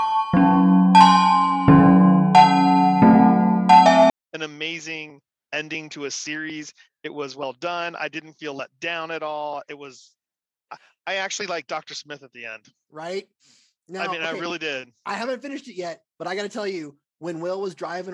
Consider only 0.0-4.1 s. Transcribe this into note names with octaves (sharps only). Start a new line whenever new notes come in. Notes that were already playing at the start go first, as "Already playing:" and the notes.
Already playing: A5 C#6
F#3 C#4
A5
G#5 C6
D#3 F#3 C#4
F#5 A5
F#3 A3 C4
F#5 A5
E5 G#5